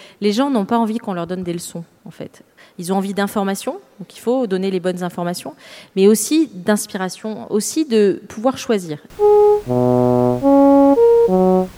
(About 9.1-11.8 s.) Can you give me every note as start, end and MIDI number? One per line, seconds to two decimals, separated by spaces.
9.20 9.54 68
9.68 10.36 47
10.43 10.94 61
10.96 11.25 70
11.28 11.60 54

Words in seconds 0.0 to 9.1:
les gens n'ont pas envie qu'on leur donne des leçons, en fait. Ils ont envie d'informations, donc il faut donner les bonnes informations, mais aussi d'inspiration, aussi de pouvoir choisir.